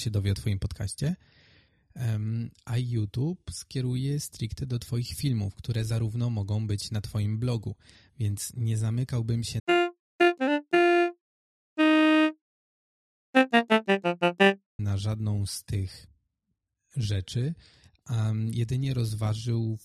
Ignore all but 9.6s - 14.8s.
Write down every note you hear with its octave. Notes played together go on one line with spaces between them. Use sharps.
F4
F4
C4
D4
F4
D#4
C4
A#3
A3
G3
F3
F3
G3